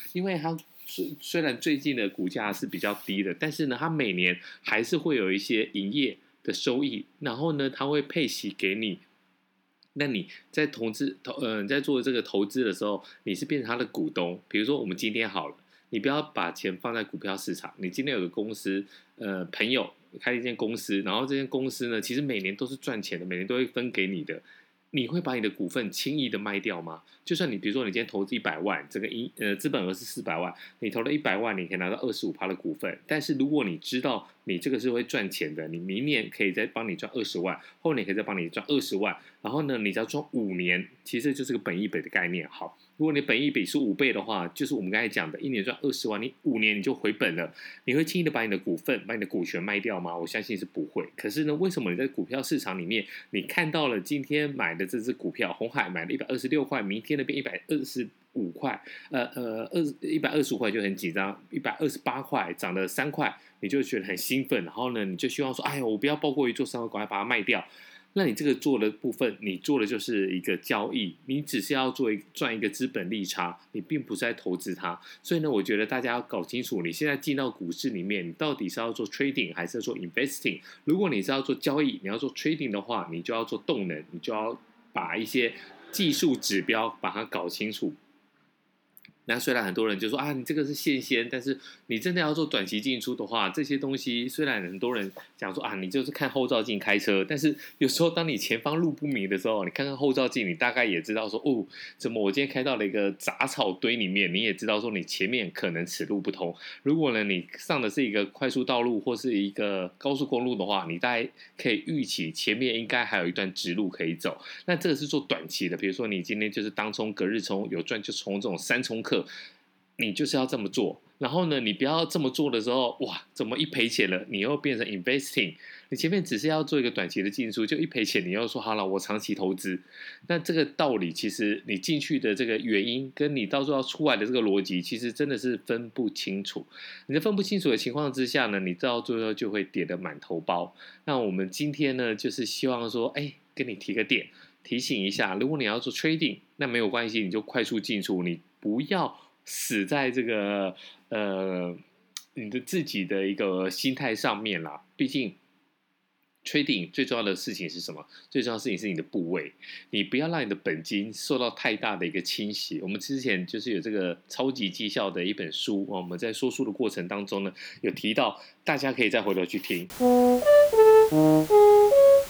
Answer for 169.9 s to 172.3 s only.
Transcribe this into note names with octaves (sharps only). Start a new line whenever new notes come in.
B3
D5
A4
D#3
G#4
C#5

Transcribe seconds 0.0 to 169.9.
因为它虽虽然最近的股价是比较低的，但是呢，它每年还是会有一些营业的收益，然后呢，它会配息给你。那你在投资投嗯，在做这个投资的时候，你是变成他的股东。比如说，我们今天好了，你不要把钱放在股票市场。你今天有个公司，呃，朋友开一间公司，然后这间公司呢，其实每年都是赚钱的，每年都会分给你的。你会把你的股份轻易的卖掉吗？就算你比如说你今天投资一百万，这个一呃资本额是四百万，你投了一百万，你可以拿到二十五趴的股份。但是如果你知道你这个是会赚钱的，你明年可以再帮你赚二十万，后年可以再帮你赚二十万，然后呢，你只要赚五年，其实就是个本益比的概念。好，如果你本益比是五倍的话，就是我们刚才讲的，一年赚二十万，你五年你就回本了。你会轻易的把你的股份、把你的股权卖掉吗？我相信是不会。可是呢，为什么你在股票市场里面，你看到了今天买的这只股票，红海买了一百二十六块，明天那边一百二十五块，呃呃，二一百二十五块就很紧张，一百二十八块涨了三块，你就觉得很兴奋，然后呢，你就希望说，哎呀，我不要包过于做三块，赶快把它卖掉。那你这个做的部分，你做的就是一个交易，你只是要做赚一个资本利差，你并不是在投资它。所以呢，我觉得大家要搞清楚，你现在进到股市里面，你到底是要做 trading 还是做 investing？如果你是要做交易，你要做 trading 的话，你就要做动能，你就要 把一些技术指标把它搞清楚。那虽然很多人就说啊，你这个是线先，但是你真的要做短期进出的话，这些东西虽然很多人讲说啊，你就是看后照镜开车，但是有时候当你前方路不明的时候，你看看后照镜，你大概也知道说哦，怎么我今天开到了一个杂草堆里面，你也知道说你前面可能此路不通。如果呢，你上的是一个快速道路或是一个高速公路的话，你大概可以预期前面应该还有一段直路可以走。那这个是做短期的，比如说你今天就是当冲、隔日冲有赚就冲这种三冲客。你就是要这么做，然后呢，你不要这么做的时候，哇，怎么一赔钱了？你又变成 investing，你前面只是要做一个短期的进出，就一赔钱，你又说好了，我长期投资。那这个道理，其实你进去的这个原因，跟你到时候要出来的这个逻辑，其实真的是分不清楚。你在分不清楚的情况之下呢，你到最后就会跌得满头包。那我们今天呢，就是希望说，哎，跟你提个点，提醒一下，如果你要做 trading，那没有关系，你就快速进出，你不要。死在这个呃，你的自己的一个心态上面了。毕竟 Trading 最重要的事情是什么？最重要的事情是你的部位，你不要让你的本金受到太大的一个侵袭。我们之前就是有这个超级绩效的一本书，我们在说书的过程当中呢，有提到，大家可以再回头去听。